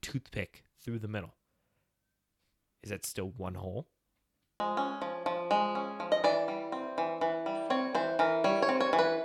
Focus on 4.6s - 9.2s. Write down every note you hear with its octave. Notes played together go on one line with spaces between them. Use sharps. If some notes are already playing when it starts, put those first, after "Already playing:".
Already playing: F3 G#3
C#4
F3
F3
G#3
C#4
F3
D#5
E3 D5
G3
C4
E3
E3
G3
C4 C#5
E3 C5
E3 A#4
G3 C#5
C#5
C4
C#5
E3
B4